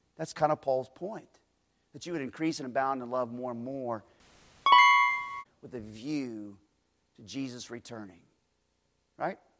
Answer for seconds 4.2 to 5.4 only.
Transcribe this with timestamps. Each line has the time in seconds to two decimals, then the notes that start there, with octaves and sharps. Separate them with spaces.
4.66 C#6
4.72 B5
4.78 C7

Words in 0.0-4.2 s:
That's kind of Paul's point. That you would increase and abound in love more and more